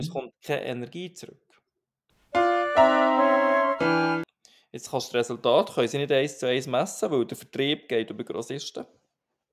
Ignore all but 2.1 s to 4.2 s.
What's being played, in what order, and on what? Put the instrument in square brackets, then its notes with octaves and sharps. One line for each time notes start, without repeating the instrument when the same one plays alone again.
[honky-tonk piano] F4 [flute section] D5 D6 F#6
[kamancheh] C4 D#4 [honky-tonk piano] E5 A#5
[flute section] C#4 C#5 C6
[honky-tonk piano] E3 [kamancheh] D4 F6 [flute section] G5 G#5 B5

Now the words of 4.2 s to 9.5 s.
Jetzt kannst du das Resultat können sie nicht eins zu eins messen, weil der Vertrieb geht über Grossisten.